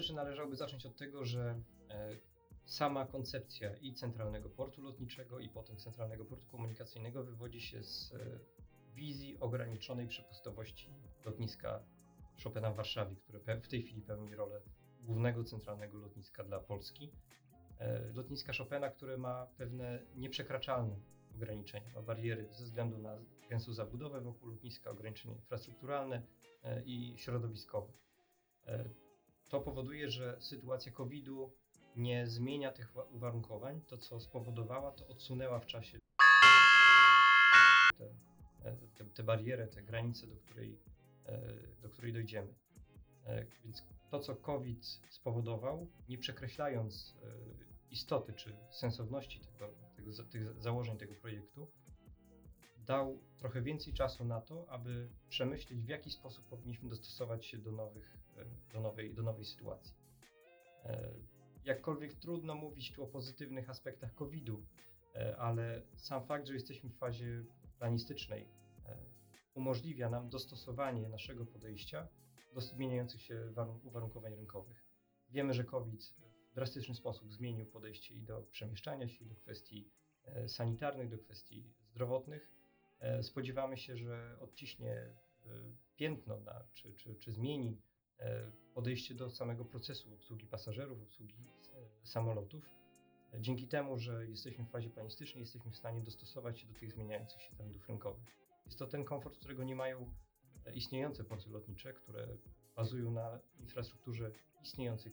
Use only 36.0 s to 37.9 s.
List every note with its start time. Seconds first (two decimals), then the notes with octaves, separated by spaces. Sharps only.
36.19 C#6 D#6 G#6 A6
36.42 C#6 F6 C7 E7 F#7 G7
37.52 C#6 F6 F#6 A#6 C#7 E7